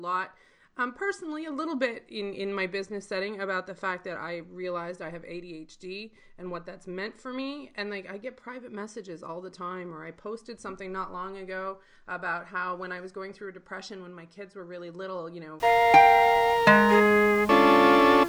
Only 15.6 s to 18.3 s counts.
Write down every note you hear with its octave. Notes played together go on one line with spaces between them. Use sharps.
A#4 F5
G5
G#3
G#4
C#4 D4 F4 A4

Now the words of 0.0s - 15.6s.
lot um, personally a little bit in, in my business setting about the fact that I realized I have ADHD and what that's meant for me. And like I get private messages all the time, or I posted something not long ago about how when I was going through a depression when my kids were really little, you know,